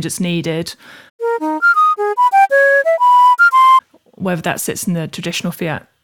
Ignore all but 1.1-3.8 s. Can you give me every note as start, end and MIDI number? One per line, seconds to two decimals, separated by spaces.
1.21 1.39 70
1.40 1.60 63
1.61 1.74 89
1.75 1.93 87
1.98 2.12 68
2.17 2.27 83
2.32 2.44 79
2.51 2.81 73
2.85 2.98 76
2.99 3.33 83
3.39 3.48 89
3.52 3.77 84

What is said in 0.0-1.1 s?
that's needed,